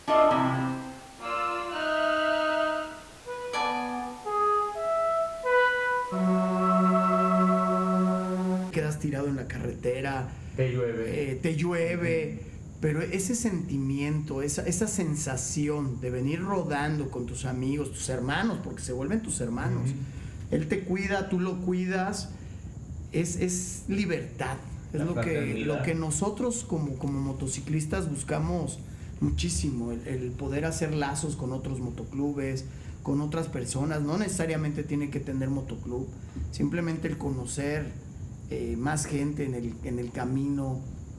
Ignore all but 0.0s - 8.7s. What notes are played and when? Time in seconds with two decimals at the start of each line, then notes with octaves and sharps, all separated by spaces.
0.08 D4 F4 A4 D#5 E5
0.31 C3 E3 F3 E4
0.54 C4
1.20 A#3 F4 D5 E6
1.74 D#4 E5 F6 F#6
3.27 B4
3.53 B3 D5 G#5 A5
4.26 G#4
4.76 E5
5.45 B4
6.12 F#3 E5 C#6 E6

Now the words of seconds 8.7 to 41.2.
quedas tirado en la carretera, Te llueve. eh, te llueve, pero ese sentimiento, esa, esa sensación de venir rodando con tus amigos, tus hermanos, porque se vuelven tus hermanos. Ujú. Él te cuida, tú lo cuidas, es, es libertad. Es La lo que, lo que nosotros como, como motociclistas buscamos muchísimo, el, el poder hacer lazos con otros motoclubes, con otras personas, no necesariamente tiene que tener motoclub, simplemente el conocer eh, más gente en el, en el camino,